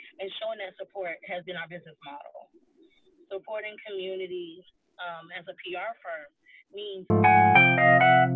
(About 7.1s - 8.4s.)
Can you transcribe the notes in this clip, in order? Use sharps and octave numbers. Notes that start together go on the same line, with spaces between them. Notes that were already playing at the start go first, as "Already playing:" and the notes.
Already playing: G#2 F3 A3
F#5 G#5
C3 F3 G5
D#5 F5
E5 F#5